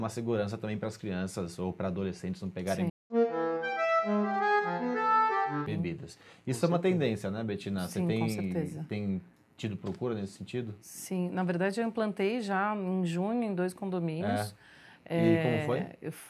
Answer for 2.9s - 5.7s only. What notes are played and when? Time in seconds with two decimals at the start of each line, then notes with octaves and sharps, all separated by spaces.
3.13 A#3
3.29 E3
3.62 G5
3.77 E5
4.05 G#3
4.23 G4
4.40 G#4
4.64 F3
4.80 B3
4.94 A4
5.31 G4
5.48 D3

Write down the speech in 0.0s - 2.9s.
uma segurança também para as crianças ou para adolescentes não pegarem Sim.